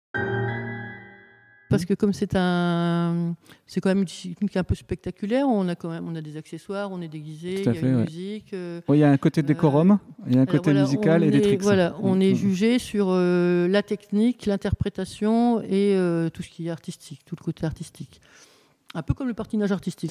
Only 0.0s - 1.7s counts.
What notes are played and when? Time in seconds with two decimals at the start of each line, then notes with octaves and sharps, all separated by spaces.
0.14 A#1 A#2 G3 G6 A#6
0.48 G#6 B6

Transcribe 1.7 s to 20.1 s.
parce que comme c'est un, c'est quand même une est un peu spectaculaire. On a quand même, on a des accessoires, on est déguisé, il y a fait, une ouais. musique. euh, Oui, il y a un côté décorum, il y a un côté voilà, musical on et des est- tricks. Voilà, on est Mhm. jugé sur euh, la technique, l'interprétation et euh, tout ce qui est artistique, tout le côté artistique. Un peu comme le patinage artistique.